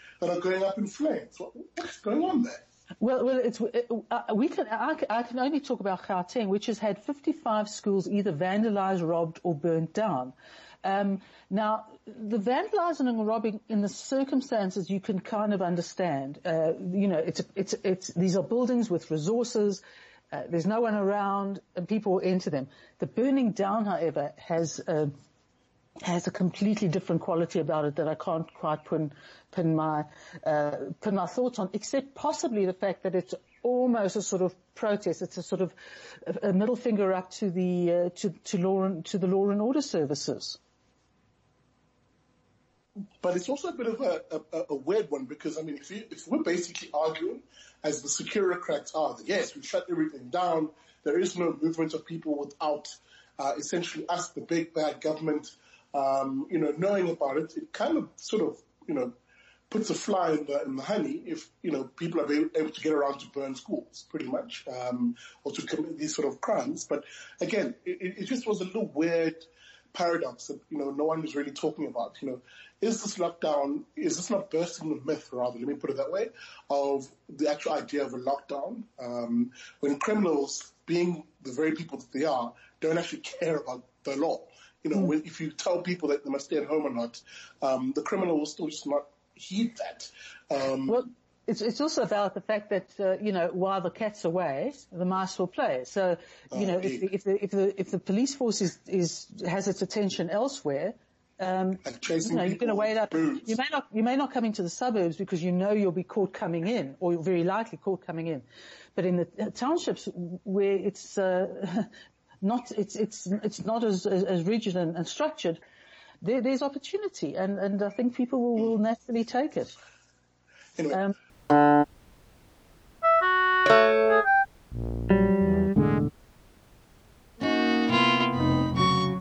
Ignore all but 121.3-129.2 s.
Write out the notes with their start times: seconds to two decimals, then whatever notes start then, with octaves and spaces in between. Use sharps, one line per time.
121.50 D3
123.03 E5
123.22 F#4
123.66 A3 C#5
124.09 G#4
124.25 G5
124.72 A#1
125.10 F#3 G3
125.41 E2
125.76 E1 A2 D3 G#3
127.41 A#3 C#4 D#4 F#4
127.89 C3 B3 E4 F4
128.35 F1 D#4 B5
128.76 C#3 F#3 F#4 C#6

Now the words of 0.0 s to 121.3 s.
that are going up in flames. What, what's going on there? Well, well, it's, it, uh, we can, I, I, can only talk about Gauteng, which has had 55 schools either vandalized, robbed, or burnt down. Um, now, the vandalizing and robbing in the circumstances you can kind of understand. Uh, you know, it's, it's, it's, these are buildings with resources. Uh, there's no one around and people enter them. The burning down, however, has uh, has a completely different quality about it that I can't quite put, put my uh, put my thoughts on, except possibly the fact that it's almost a sort of protest. It's a sort of a, a middle finger up to the uh, to to law and, to the law and order services but it's also a bit of a, a, a weird one because I mean, if, you, if we're basically arguing, as the securocrats are, that yes, we shut everything down. There is no movement of people without uh, essentially us, the big bad government, um, you know, knowing about it. It kind of sort of, you know, puts a fly in the, in the honey if, you know, people are able to get around to burn schools, pretty much, um, or to commit these sort of crimes. But again, it, it just was a little weird paradox that, you know, no one was really talking about. You know, is this lockdown, is this not bursting the myth rather, let me put it that way, of the actual idea of a lockdown, um, when criminals, being the very people that they are, don't actually care about the law. You know, mm. if you tell people that they must stay at home or not, um, the criminal will still just not heed that. Um, well, it's, it's also about the fact that, uh, you know, while the cat's away, the mice will play. So, you oh, know, if the, if the, if the, if the police force is, is, has its attention elsewhere, um, you know, you're going to wait up. You may not, you may not come into the suburbs because you know you'll be caught coming in, or you're very likely caught coming in. But in the townships where it's uh, not, it's it's it's not as as, as rigid and, and structured, there, there's opportunity, and and I think people will, will naturally take it. Anyway. Um,